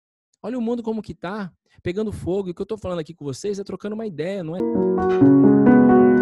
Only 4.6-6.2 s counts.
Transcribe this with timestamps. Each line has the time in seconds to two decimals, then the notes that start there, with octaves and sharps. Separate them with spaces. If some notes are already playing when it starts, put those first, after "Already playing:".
Already playing: A#3 E4 A#4
4.75 F#3
4.98 F#4
5.21 C#3
5.44 G#3
5.66 B3
5.89 F#4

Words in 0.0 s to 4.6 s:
Olha o mundo como que tá, pegando fogo. E o que eu estou falando aqui com vocês é trocando uma ideia, não é